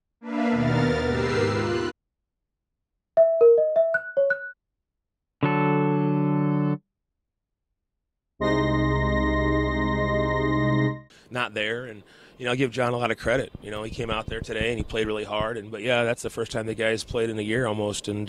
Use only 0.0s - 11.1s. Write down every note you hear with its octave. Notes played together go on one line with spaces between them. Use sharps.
A#3 D4 B4 E5 F5
D#2 B2 B3 A#4 F6 A6
G#2 G4 A#4 B4 E6 C7
F4 F#6
E5
A#4
D#5
E5
F#6
C#5
F#6
D3 F#3 A4
C2 C3 G#3 D#4 C6 A#6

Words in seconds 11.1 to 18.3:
not there. And you know, I give John a lot of credit. You know, he came out there today and he played really hard. And but yeah, that's the first time the guy's played in a year almost, and